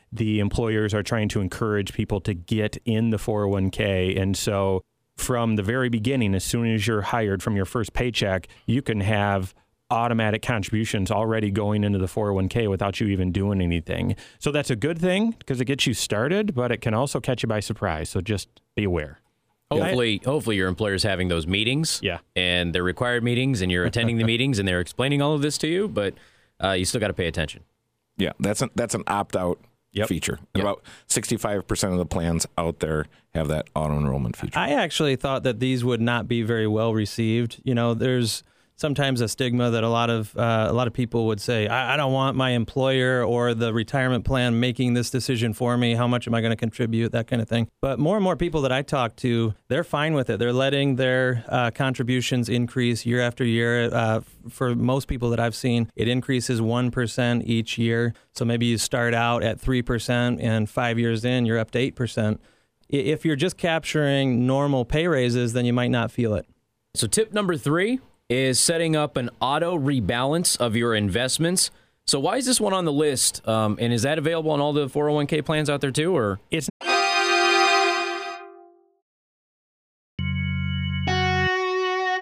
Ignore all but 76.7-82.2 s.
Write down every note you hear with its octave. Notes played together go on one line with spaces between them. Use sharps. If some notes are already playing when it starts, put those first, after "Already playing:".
F4 G4 D#6 G6
F2 C#3 F#3
F#4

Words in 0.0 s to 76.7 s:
The employers are trying to encourage people to get in the 401k, and so from the very beginning, as soon as you're hired from your first paycheck, you can have automatic contributions already going into the 401k without you even doing anything. So that's a good thing because it gets you started, but it can also catch you by surprise. So just be aware. Hopefully, hopefully your employer's having those meetings. Yeah. And they're required meetings and you're attending the meetings and they're explaining all of this to you, but uh, you still got to pay attention. Yeah, that's an that's an opt out yep. feature. Yep. About 65% of the plans out there have that auto enrollment feature. I actually thought that these would not be very well received. You know, there's sometimes a stigma that a lot of uh, a lot of people would say, I, I, don't want my employer or the retirement plan making this decision for me. How much am I going to contribute? That kind of thing. But more and more people that I talk to, they're fine with it. They're letting their uh, contributions increase year after year. Uh, for most people that I've seen, it increases one percent each year. So maybe you start out at three percent, and five years in, you're up to eight percent. If you're just capturing normal pay raises, then you might not feel it. So, tip number three is setting up an auto rebalance of your investments. So why is this one on the list? Um, and is that available on all the 401k plans out there too, or it's